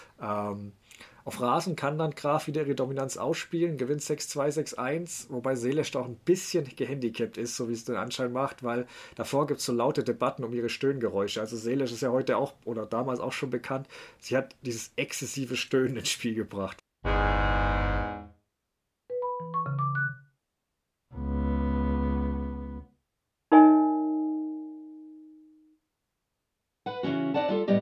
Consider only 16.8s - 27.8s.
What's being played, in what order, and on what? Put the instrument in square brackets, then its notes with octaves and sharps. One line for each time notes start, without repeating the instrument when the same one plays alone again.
[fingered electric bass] G1 [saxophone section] E2 G#2 G#3
[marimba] B4
B5
E3
C#6
C#3
D6
F#6
[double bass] C#2 B3
[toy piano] D#4 A#4 C#5 D#5 E5 G#5
[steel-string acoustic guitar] B4 F#5
C#3 E3 F3 C#4 F#4
C4 D4 D5 F#5 A5
G3 F4 A4
A2 G3 B3 G4 D#5